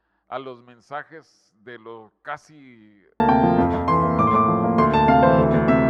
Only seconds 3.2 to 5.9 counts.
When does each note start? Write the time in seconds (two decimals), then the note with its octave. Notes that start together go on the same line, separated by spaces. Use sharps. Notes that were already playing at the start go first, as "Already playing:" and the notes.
Already playing: D2 A#3 A5
3.28 C3 G5
3.43 F3
3.58 F2
3.74 F2
3.88 E3 C6
4.03 A#3
4.19 A2 D6
4.27 C6
4.33 A2 D6
4.48 F3
4.64 A#3
4.78 D2 C6
4.93 D2 A5
5.08 C3 F5
5.23 E3 C5
5.38 D2
5.54 D2
5.68 C3 E5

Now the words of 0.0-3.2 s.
a los mensajes de los casi